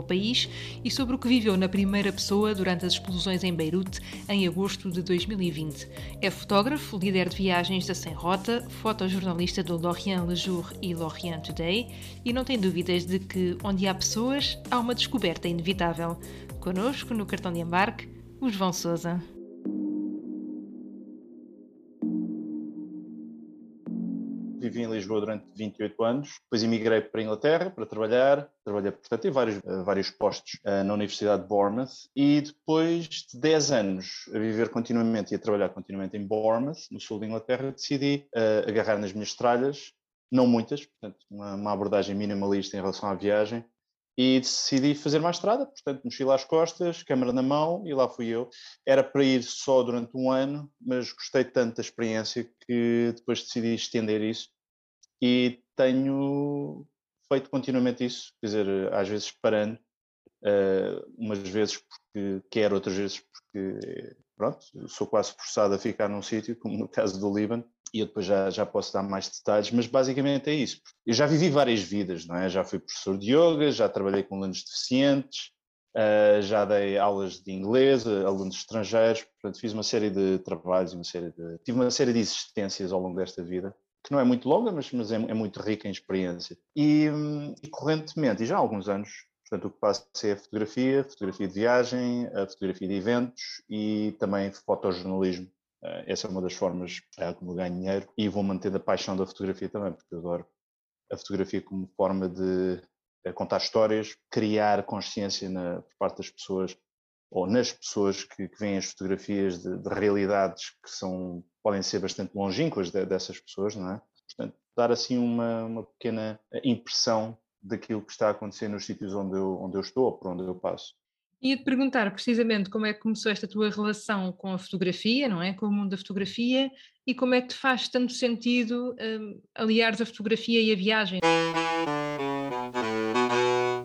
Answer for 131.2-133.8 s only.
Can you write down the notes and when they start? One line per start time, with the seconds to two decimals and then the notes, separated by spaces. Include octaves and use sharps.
131.22 E3
131.54 E3
131.86 D3
132.18 C#3
132.49 B2
132.74 B2
132.81 A2
133.13 B2
133.29 B2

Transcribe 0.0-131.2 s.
país e sobre o que viveu na primeira pessoa durante as explosões em Beirute em agosto de 2020. É fotógrafo, líder de viagens da Sem Rota, fotojornalista do Lorient Le Jour e Lorient Today e não tem dúvidas de que onde há pessoas, há uma descoberta inevitável. Conosco, no cartão de embarque, o João Sousa. Vivi em Lisboa durante 28 anos, depois emigrei para a Inglaterra para trabalhar, trabalhei, portanto, em vários, eh, vários postos eh, na Universidade de Bournemouth e depois de 10 anos a viver continuamente e a trabalhar continuamente em Bournemouth, no sul da Inglaterra, decidi eh, agarrar nas minhas tralhas, não muitas, portanto, uma, uma abordagem minimalista em relação à viagem, e decidi fazer estrada, portanto, mochila às costas, câmera na mão e lá fui eu. Era para ir só durante um ano, mas gostei tanto da experiência que depois decidi estender isso e tenho feito continuamente isso, quer dizer, às vezes parando, uh, umas vezes porque quero, outras vezes porque, pronto, sou quase forçado a ficar num sítio, como no caso do Líbano, e eu depois já, já posso dar mais detalhes, mas basicamente é isso. Eu já vivi várias vidas, não é? Já fui professor de yoga, já trabalhei com alunos deficientes, uh, já dei aulas de inglês alunos estrangeiros, portanto fiz uma série de trabalhos, uma série de, tive uma série de existências ao longo desta vida, que não é muito longa, mas, mas é, é muito rica em experiência. E, hum, e correntemente, e já há alguns anos, Portanto, o que passo é a fotografia, fotografia de viagem, a fotografia de eventos e também fotojornalismo. Eh, essa é uma das formas é, como ganho dinheiro e vou mantendo a paixão da fotografia também, porque eu adoro a fotografia como forma de eh, contar histórias, criar consciência na, por parte das pessoas ou nas pessoas que, que veem as fotografias de, de, realidades que são, podem ser bastante longínquas de, dessas pessoas, não é? Portanto, dar assim uma, uma pequena impressão daquilo que está a acontecer nos sítios onde eu, onde eu estou ou por onde eu passo. Ia-te perguntar precisamente como é que começou esta tua relação com a fotografia, não é? Com o mundo da fotografia e como é que te faz tanto sentido um, aliares a fotografia e a viagem,